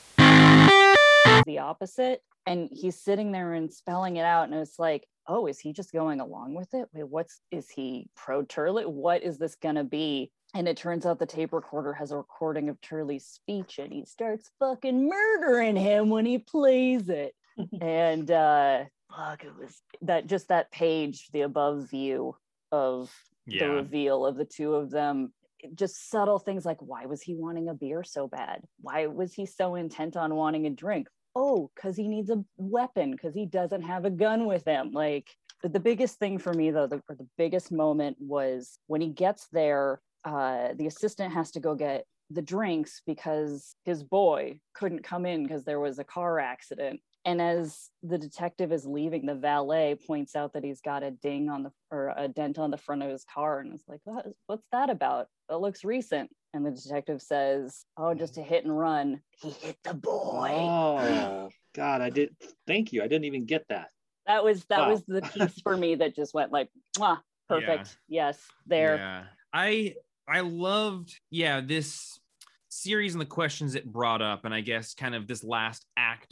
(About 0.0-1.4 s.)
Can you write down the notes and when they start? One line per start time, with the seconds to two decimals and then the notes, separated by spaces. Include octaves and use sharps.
0.19 D#3 C4
0.68 G4
0.95 D5
1.25 B2 A4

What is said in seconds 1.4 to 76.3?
the opposite. And he's sitting there and spelling it out. And it's like, oh, is he just going along with it? Wait, what's is he pro Turley? What is this gonna be? And it turns out the tape recorder has a recording of Turley's speech, and he starts fucking murdering him when he plays it. and uh fuck, it was that just that page, the above view of the reveal of the two of them. just subtle things like why was he wanting a beer so bad? Why was he so intent on wanting a drink? Oh, because he needs a weapon because he doesn't have a gun with him. Like the, the biggest thing for me though, the, the biggest moment was when he gets there. Uh, the assistant has to go get the drinks because his boy couldn't come in because there was a car accident and as the detective is leaving, the valet points out that he's got a ding on the or a dent on the front of his car, and it's like, what's that about? It looks recent. And the detective says, "Oh, just a hit and run. He hit the boy." Oh God, I did. Thank you. I didn't even get that. That was that wow. was the piece for me that just went like, Mwah, perfect. Yeah. Yes, there. Yeah, I I loved yeah this series and the questions it brought up and i guess kind of this last act